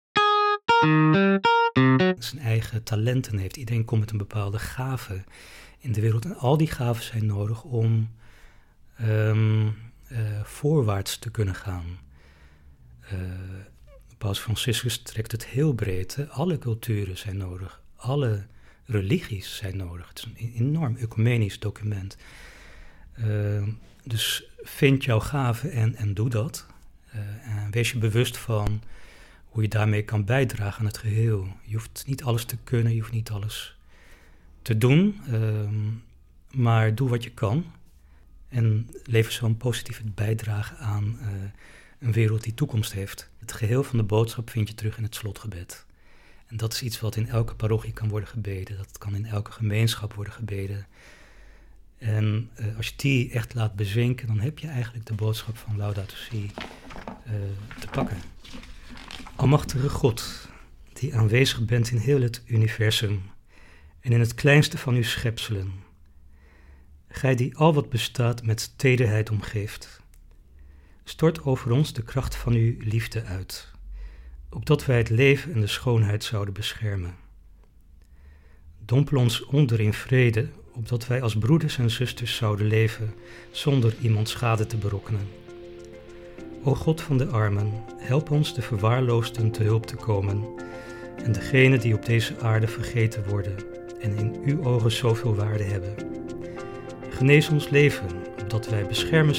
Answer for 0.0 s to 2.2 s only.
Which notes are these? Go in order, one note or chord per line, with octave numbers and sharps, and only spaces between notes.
G#4
A#4
D#3
G3
A#4
C3
F#3